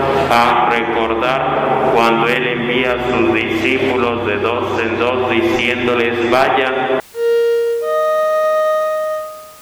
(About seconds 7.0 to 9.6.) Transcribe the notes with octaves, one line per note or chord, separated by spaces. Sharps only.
A#4
D#5